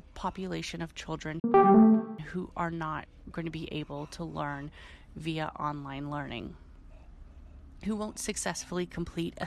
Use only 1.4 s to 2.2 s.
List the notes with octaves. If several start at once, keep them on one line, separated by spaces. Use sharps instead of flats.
A#3
G4
G3
A3